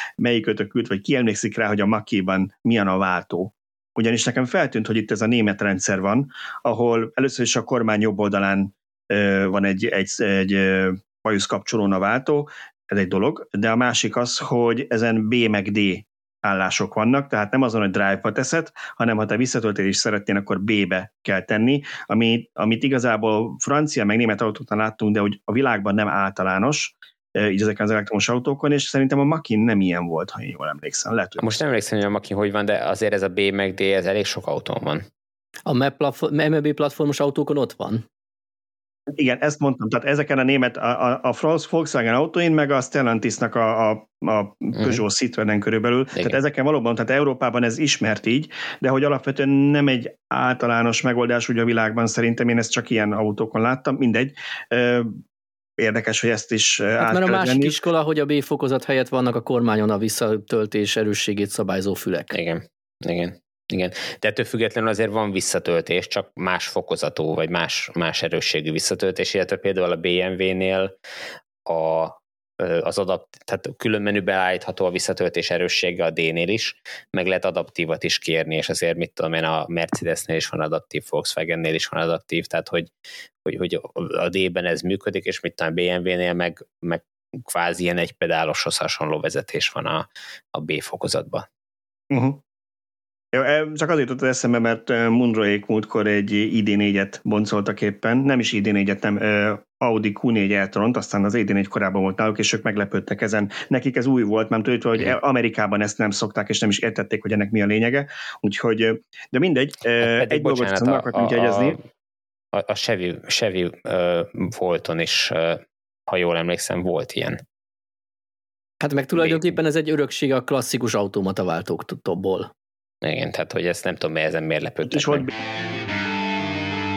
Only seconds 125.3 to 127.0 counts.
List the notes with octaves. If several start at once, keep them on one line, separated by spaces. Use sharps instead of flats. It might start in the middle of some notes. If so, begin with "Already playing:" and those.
Already playing: A2
C4
F3
C3
G2 D#4
A4
A3
D#3
D#4
A4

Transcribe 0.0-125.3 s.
melyik ötök ült, vagy ki emlékszik rá, hogy a Makiban milyen a váltó. Ugyanis nekem feltűnt, hogy itt ez a német rendszer van, ahol először is a kormány jobb oldalán ö, van egy, egy, egy bajusz kapcsolón a váltó, ez egy dolog, de a másik az, hogy ezen B meg D állások vannak, tehát nem azon, hogy drive-ba teszed, hanem ha te visszatöltél is szeretnél, akkor B-be kell tenni, amit, amit igazából francia meg német autóknál láttunk, de hogy a világban nem általános, e, így ezeken az elektromos autókon, és szerintem a Makin nem ilyen volt, ha én jól emlékszem. Lehet, hogy Most nem emlékszem, hogy a Makin hogy van, de azért ez a B meg D, ez elég sok autón van. A MLB platformos autókon ott van. Igen, ezt mondtam, tehát ezeken a német, a, a, a Volkswagen autóin, meg a Stellantisnak a, a, a Peugeot mm. Citroen körülbelül, Igen. tehát ezeken valóban, tehát Európában ez ismert így, de hogy alapvetően nem egy általános megoldás ugye a világban, szerintem én ezt csak ilyen autókon láttam, mindegy, érdekes, hogy ezt is hát mert a másik venni. iskola, hogy a B fokozat helyett vannak a kormányon a visszatöltés erősségét szabályzó fülek. Igen, igen. Igen, de ettől függetlenül azért van visszatöltés, csak más fokozatú, vagy más, más erősségű visszatöltés, illetve például a BMW-nél a, az adapt, tehát külön menübe állítható a visszatöltés erőssége a D-nél is, meg lehet adaptívat is kérni, és azért mit tudom én, a Mercedesnél is van adaptív, Volkswagennél is van adaptív, tehát hogy, hogy, hogy a D-ben ez működik, és mit tudom, BMW-nél meg, meg kvázi ilyen egy pedáloshoz hasonló vezetés van a, a B fokozatban. Uh-huh. Jó, csak azért jutott eszembe, mert Mundroék múltkor egy ID4-et boncoltak éppen, nem is ID4-et, nem Audi Q4 eltront, aztán az ID4 korábban volt náluk, és ők meglepődtek ezen. Nekik ez új volt, nem tudjuk, hogy Amerikában ezt nem szokták, és nem is értették, hogy ennek mi a lényege. Úgyhogy, de mindegy, hát egy dolgot viszont akartunk jegyezni. A, a, a Chevy, Chevy uh, Volton is, uh, ha jól emlékszem, volt ilyen. Hát meg tulajdonképpen ez egy örökség a klasszikus automata váltóktól. Igen, tehát hogy ezt nem tudom, mi ezen miért lepődtek. És volt B